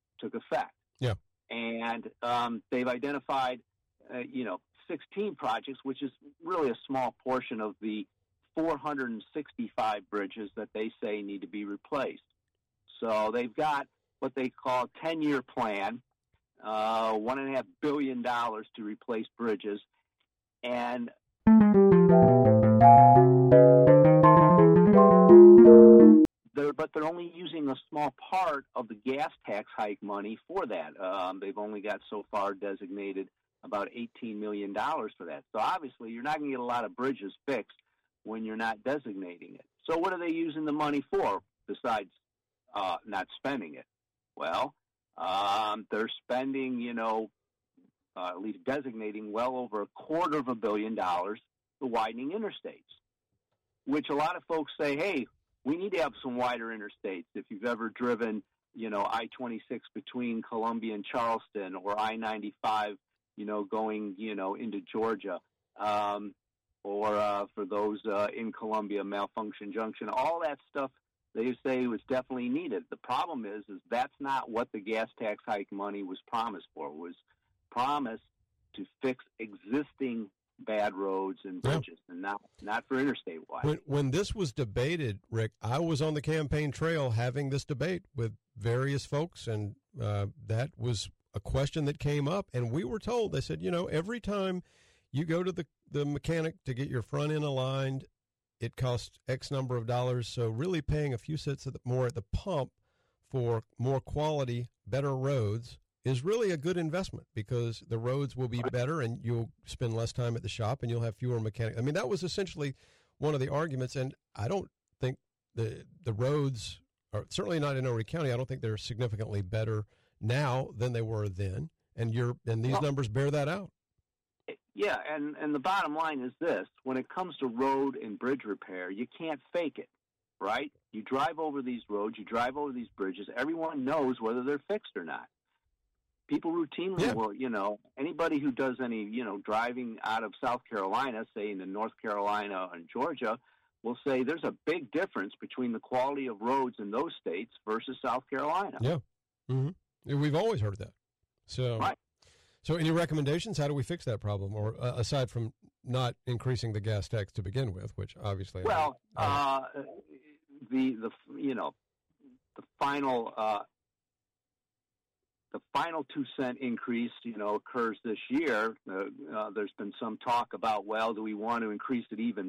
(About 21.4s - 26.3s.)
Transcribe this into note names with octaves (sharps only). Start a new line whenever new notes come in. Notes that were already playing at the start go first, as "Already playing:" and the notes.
A3
G#3
G3 G4
F3
F3 B4 E5 G5
A#2
B2
A2 C5
A2
A#2 F5 G#5
B2
C3 F#4
C#3 B4 D#5
D3 C5
D#3
D#3 E5 A5 C6
E3
D#3
F3
E3 G#4
F3
G#3
G3 B4 E5 G5 C6
F#3
G#3 F4
A#3
A3 A#4 D#5
A3 D#4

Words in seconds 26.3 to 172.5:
they're, but they're only using a small part of the gas tax hike money for that. Um, they've only got so far designated about $18 million for that. So obviously, you're not going to get a lot of bridges fixed when you're not designating it. So what are they using the money for besides uh, not spending it? Well, um, they're spending, you know, uh, at least designating well over a quarter of a billion dollars to widening interstates, which a lot of folks say, hey, we need to have some wider interstates. If you've ever driven, you know, I 26 between Columbia and Charleston or I 95, you know, going, you know, into Georgia, um, or uh, for those uh, in Columbia, Malfunction Junction, all that stuff they say was definitely needed. The problem is, is that's not what the gas tax hike money was promised for. It was promised to fix existing bad roads and Yeah. bridges, and not not for interstate wide. when when this was debated, Rick, I was on the campaign trail having this debate with various folks, and uh, that was a question that came up, and we were told they said, you know, every time you go to the the mechanic to get your front end aligned, it costs X number of dollars. So really, paying a few cents more at the pump for more quality, better roads is really a good investment because the roads will be better and you'll spend less time at the shop and you'll have fewer mechanics. I mean, that was essentially one of the arguments, and I don't think the the roads are certainly not in Horry County. I don't think they're significantly better now than they were then, and you're and these Well- numbers bear that out. Yeah, and and the bottom line is this: when it comes to road and bridge repair, you can't fake it, right? You drive over these roads, you drive over these bridges. Everyone knows whether they're fixed or not. People routinely Yeah. will, you know, anybody who does any, you know, driving out of South Carolina, say into North Carolina and Georgia, will say there's a big difference between the quality of roads in those states versus South Carolina. Yeah. hmm We've always heard that. So, Right. so any recommendations? How do we fix that problem? Or uh, aside from not increasing the gas tax to begin with, which obviously, Well, I- I- uh, the the you know the final uh, the final two cent increase you know occurs this year. Uh, uh, there's been some talk about well, do we want to increase it even